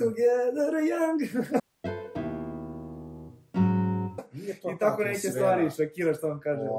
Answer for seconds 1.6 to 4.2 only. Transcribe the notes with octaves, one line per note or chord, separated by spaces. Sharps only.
A4 B4 C5 E5
D#2 B2 D#4 E4
G#2 F#3 C#4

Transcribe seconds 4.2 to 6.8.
Nije to I ta tako neke stvari, Shakira što vam kaže.